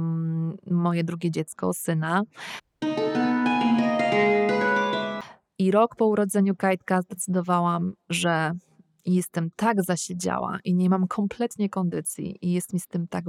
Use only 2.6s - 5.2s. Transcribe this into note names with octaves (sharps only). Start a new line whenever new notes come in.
D#4
A4
B3
G#5
A#3
D#5
F5
G#3
B4
C#5
D6
E5